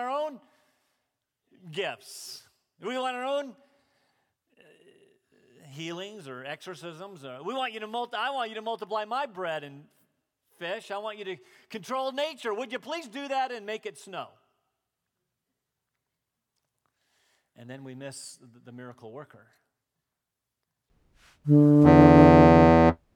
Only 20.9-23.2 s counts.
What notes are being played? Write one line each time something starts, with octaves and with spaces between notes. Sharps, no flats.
D3
E2